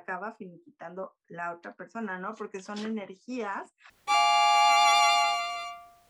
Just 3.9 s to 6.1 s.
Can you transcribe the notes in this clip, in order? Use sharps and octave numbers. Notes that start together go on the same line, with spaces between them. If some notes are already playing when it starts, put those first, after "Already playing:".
F5 G#5 D6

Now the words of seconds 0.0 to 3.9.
acaba finiquitando la otra persona, ¿no? Porque son energías